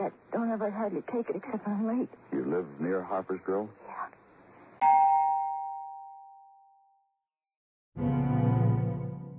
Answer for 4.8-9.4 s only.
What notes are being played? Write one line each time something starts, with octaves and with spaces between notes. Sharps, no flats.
G5 A#5
C2 A#2 C#3 F3 B3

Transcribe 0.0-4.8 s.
I don't ever hardly take it except when I'm late. You live near Harper's Grill? Yeah,